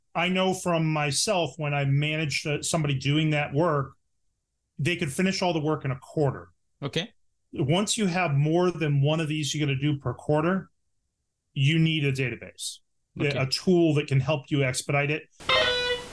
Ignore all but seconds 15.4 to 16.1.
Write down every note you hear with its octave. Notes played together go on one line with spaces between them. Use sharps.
C5
D#5
B4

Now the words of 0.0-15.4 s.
I know from myself when I managed uh, somebody doing that work, they could finish all the work in a quarter. Okay once you have more than one of these you're going to do per quarter, you need a database, okay. a tool that can help you expedite it.